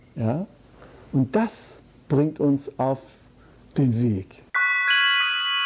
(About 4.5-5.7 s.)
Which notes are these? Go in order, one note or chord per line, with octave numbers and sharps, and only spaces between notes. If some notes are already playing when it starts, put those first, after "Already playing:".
C#6 F#6 B6
F6 G#6 D#7 F#7
D#6 G#6 B6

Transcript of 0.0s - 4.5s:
Ja? Und das bringt uns auf den Weg.